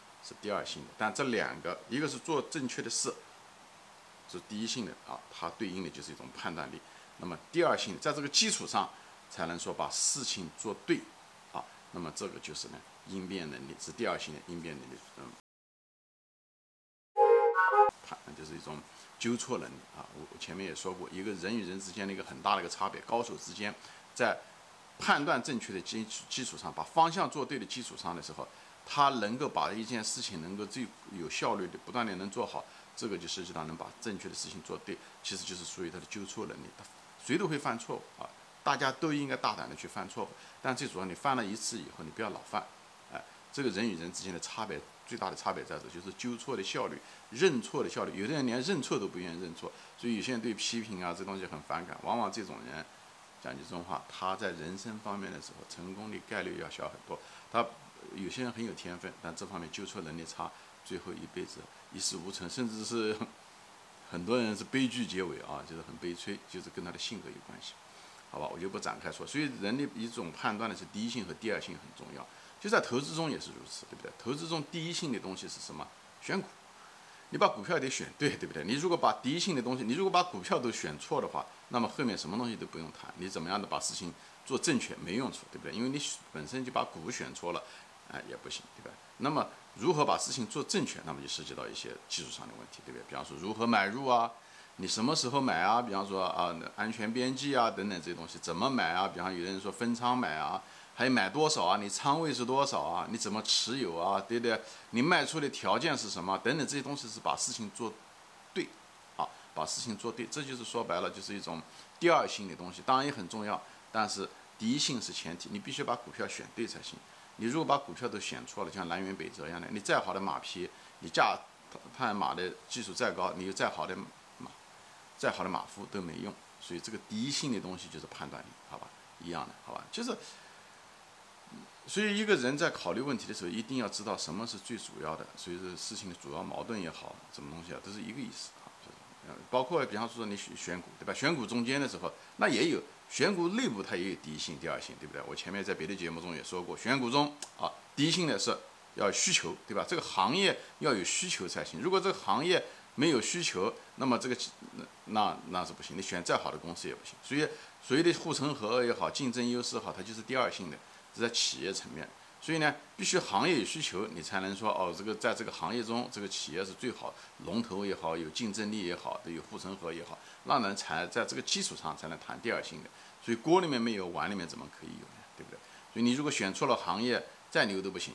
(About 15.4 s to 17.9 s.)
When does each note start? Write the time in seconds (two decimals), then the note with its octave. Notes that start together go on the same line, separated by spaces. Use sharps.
17.17 G#4 A#4 C5 G#5
17.55 A#5 C#6 E6 F#6
17.72 G#4 C5 G#5 D#6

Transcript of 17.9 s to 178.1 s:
判就是一种纠错能力啊。我我前面也说过，一个人与人之间的一个很大的一个差别，高手之间在判断正确的基础基础上，把方向做对的基础上的时候，他能够把一件事情能够最有效率的不断的能做好，这个就涉及到能把正确的事情做对，其实就是属于他的纠错能力。他谁都会犯错误啊，大家都应该大胆的去犯错误，但最主要你犯了一次以后，你不要老犯。哎这个人与人之间的差别，最大的差别在这，就是纠错的效率、认错的效率。有的人连认错都不愿意认错，所以有些人对批评啊这东西很反感。往往这种人，讲句真话，他在人生方面的时候，成功的概率要小很多。他有些人很有天分，但这方面纠错能力差，最后一辈子一事无成，甚至是很多人是悲剧结尾啊，就是很悲催，就是跟他的性格有关系。好吧，我就不展开说。所以人的一种判断的是第一性和第二性很重要。就在投资中也是如此，对不对？投资中第一性的东西是什么？选股，你把股票得选对，对不对？你如果把第一性的东西，你如果把股票都选错的话，那么后面什么东西都不用谈。你怎么样的把事情做正确没用处，对不对？因为你本身就把股选错了，哎，也不行，对吧？那么如何把事情做正确？那么就涉及到一些技术上的问题，对不对？比方说如何买入啊，你什么时候买啊？比方说啊，安全边际啊等等这些东西怎么买啊？比方有的人说分仓买啊。还有买多少啊？你仓位是多少啊？你怎么持有啊？对不对？你卖出的条件是什么？等等这些东西是把事情做对，啊，把事情做对，这就是说白了就是一种第二性的东西，当然也很重要，但是第一性是前提，你必须把股票选对才行。你如果把股票都选错了，像南辕北辙一样的，你再好的马匹，你驾判马的技术再高，你有再好的，再好的马夫都没用。所以这个第一性的东西就是判断力，好吧？一样的，好吧？就是。所以一个人在考虑问题的时候，一定要知道什么是最主要的。所以这事情的主要矛盾也好，什么东西啊，都是一个意思啊。就是，包括比方说你选选股，对吧？选股中间的时候，那也有选股内部它也有第一性、第二性，对不对？我前面在别的节目中也说过，选股中啊，第一性的是要需求，对吧？这个行业要有需求才行。如果这个行业没有需求，那么这个那那是不行。你选再好的公司也不行。所以所谓的护城河也好，竞争优势好，它就是第二性的。是在企业层面，所以呢，必须行业有需求，你才能说哦，这个在这个行业中，这个企业是最好，龙头也好，有竞争力也好，都有护城河也好，那人才在这个基础上才能谈第二性的。所以锅里面没有，碗里面怎么可以有呢？对不对？所以你如果选错了行业，再牛都不行。